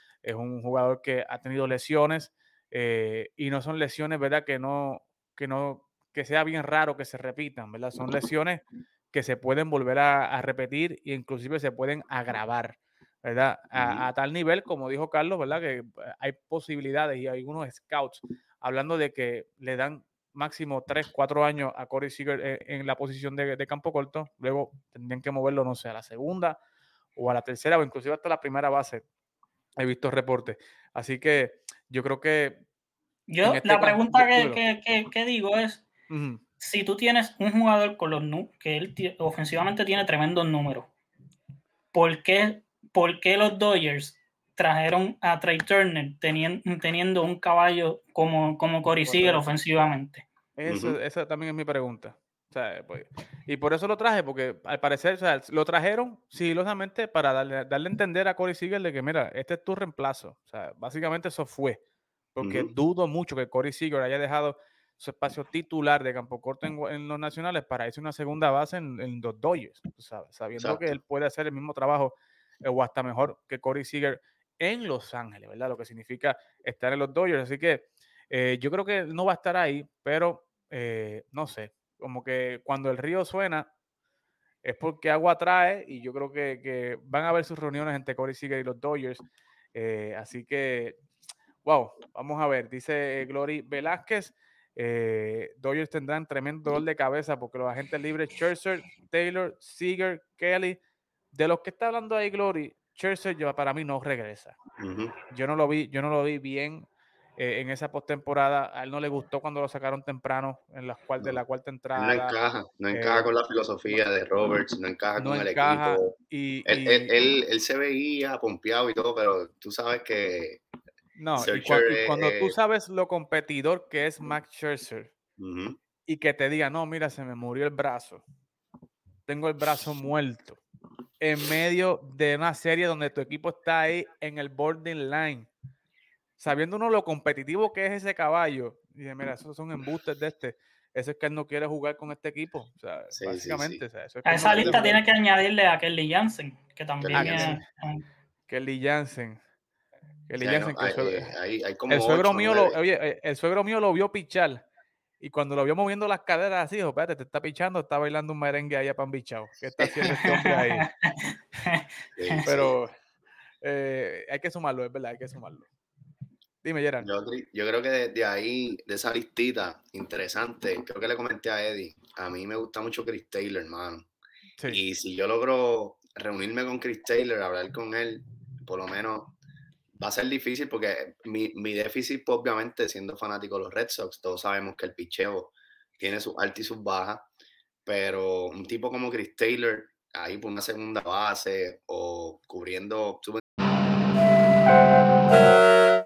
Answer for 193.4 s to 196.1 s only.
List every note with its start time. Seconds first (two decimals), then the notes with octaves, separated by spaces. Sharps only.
193.59 C#2 G2
194.15 E5
194.66 C5 F#5 G5
195.30 F#3 A#4 E5